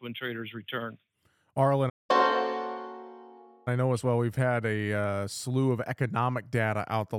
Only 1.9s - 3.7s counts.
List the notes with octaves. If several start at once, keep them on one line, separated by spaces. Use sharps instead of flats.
A#3 C#4 F#4 A4 C5